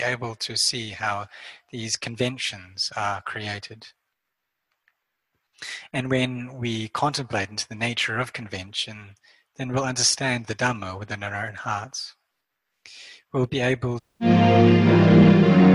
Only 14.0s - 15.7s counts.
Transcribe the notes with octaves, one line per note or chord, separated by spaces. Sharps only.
G#2 F3 A#3 F4
G#2 E3 G3 A#3 F4
F#2 D#3 F#3 F4